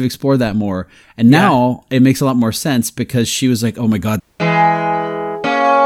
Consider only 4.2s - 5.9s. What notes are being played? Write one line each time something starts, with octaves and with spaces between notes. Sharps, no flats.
E3 G#3
A#3 C#4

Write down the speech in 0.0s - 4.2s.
explored that more. And now it makes a lot more sense because she was like, oh my god,